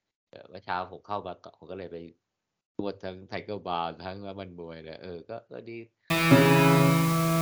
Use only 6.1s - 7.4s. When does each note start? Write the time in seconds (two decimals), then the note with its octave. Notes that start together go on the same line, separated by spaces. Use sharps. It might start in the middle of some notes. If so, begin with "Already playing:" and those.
Already playing: E3
6.31 C#3